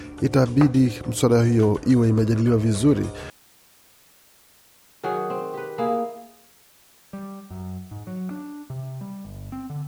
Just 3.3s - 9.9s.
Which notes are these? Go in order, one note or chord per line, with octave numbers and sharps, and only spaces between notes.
D#3 F#3 F#4 G#4
C4
G4 B4
A#3 E4 G#4
G3
F#2
G#2
F#3
D4
C3
G3
G1
C4
D3